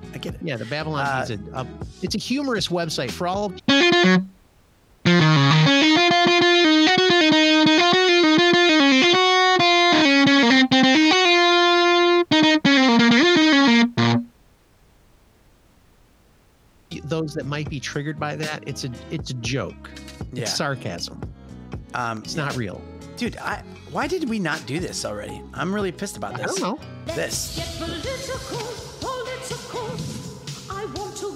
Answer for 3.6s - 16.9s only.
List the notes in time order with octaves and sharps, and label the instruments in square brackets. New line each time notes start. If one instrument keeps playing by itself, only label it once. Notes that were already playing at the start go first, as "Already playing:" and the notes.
[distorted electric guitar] C#4
F4
F4
F#3
F3
D#3
C#3
D#3
C#4
D#4
F4
F4
F4
F4
D#4
F#4
F#4
F4
D#4
D#4
D#4
F4
F#4
F4
D#4
F4
F4
D#4
C#4
C4
F4
F#4
F4
D#4
C#4
C#4
A#3
C4
C4
C4
D#4
F#4
F4
D#4
D#4
C#4
C4
A#3
A#3
A#3
F4
D#4
C#4
A#3
A#2